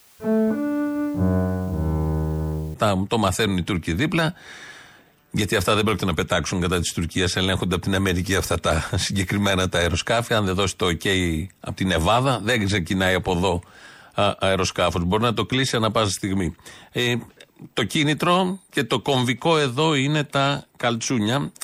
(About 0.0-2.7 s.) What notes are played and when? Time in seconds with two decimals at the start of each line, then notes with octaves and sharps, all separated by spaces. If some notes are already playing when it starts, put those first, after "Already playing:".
0.21 A3
0.54 D4
1.16 F#2
1.70 D#2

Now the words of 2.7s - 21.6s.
Τα, το μαθαίνουν οι Τούρκοι δίπλα. Γιατί αυτά δεν πρόκειται να πετάξουν κατά της Τουρκίας. Ελέγχονται από την Αμερική αυτά τα συγκεκριμένα τα αεροσκάφη. Αν δεν δώσει το OK από την Εβάδα, δεν ξεκινάει από εδώ αεροσκάφος. Μπορεί να το κλείσει ανά πάσα στιγμή. Ε, το κίνητρο και το κομβικό εδώ είναι τα καλτσούνια.